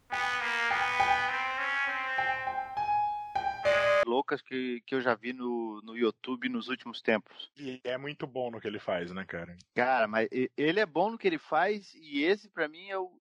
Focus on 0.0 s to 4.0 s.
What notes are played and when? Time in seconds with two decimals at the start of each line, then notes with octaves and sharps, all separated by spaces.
0.12 B3 G5
0.41 A#3
0.70 B3 G5
1.00 G5
1.29 C4
1.58 C#4
1.88 C4
2.18 G5
2.47 G5
2.77 G#5
3.35 G5
3.65 G#3 D5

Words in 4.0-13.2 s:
loucas que, que eu já vi no, no YouTube nos últimos tempos. E é muito bom no que ele faz, né, cara? Cara, mas ele é bom no que ele faz e esse pra mim é o,